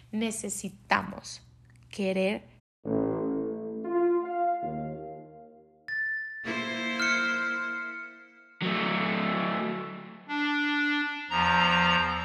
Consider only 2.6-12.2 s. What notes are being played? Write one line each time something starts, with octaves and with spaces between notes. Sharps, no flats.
A1
A3
F4
F5
D#2
A6
A#3 E4 C5
F6 C#7
F#3 A3
D4
E2 F3 A#5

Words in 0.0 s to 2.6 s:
necesitamos querer